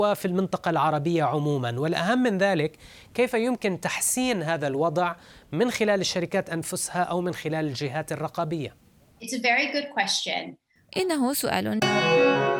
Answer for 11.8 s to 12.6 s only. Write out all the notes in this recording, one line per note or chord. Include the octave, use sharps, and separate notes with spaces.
G#3 F#4
E3
C#4
C#3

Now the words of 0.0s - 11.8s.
وفي المنطقة العربية عموما؟ والأهم من ذلك كيف يمكن تحسين هذا الوضع من خلال الشركات أنفسها أو من خلال الجهات الرقابية؟ It's a very good question. إنه سؤال